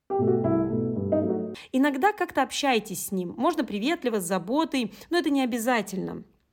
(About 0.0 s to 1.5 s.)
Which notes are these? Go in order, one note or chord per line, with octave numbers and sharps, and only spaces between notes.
G4
B2 A3
F#4
C2 E4
B2 A3
G2
D#4
F#3 A3
F#4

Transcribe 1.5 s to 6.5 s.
Иногда как-то общайтесь с ним. Можно приветливо, с заботой, но это не обязательно.